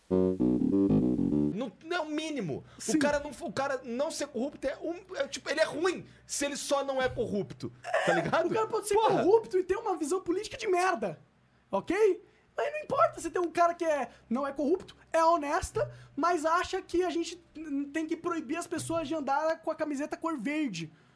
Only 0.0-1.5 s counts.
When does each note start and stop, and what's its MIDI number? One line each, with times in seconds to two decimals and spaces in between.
0.11 0.31 42
0.39 0.55 35
0.58 0.70 26
0.72 0.84 43
0.89 0.99 32
1.01 1.12 35
1.16 1.31 30
1.31 1.48 38